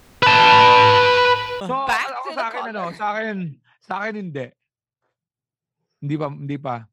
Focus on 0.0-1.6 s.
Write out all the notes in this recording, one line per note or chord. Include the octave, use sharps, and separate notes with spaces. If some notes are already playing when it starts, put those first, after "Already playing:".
B4 A5